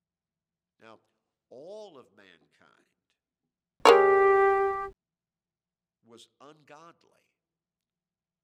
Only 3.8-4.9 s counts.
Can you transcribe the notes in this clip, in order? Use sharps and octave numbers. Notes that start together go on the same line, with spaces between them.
G#3 G4 A#4 C#5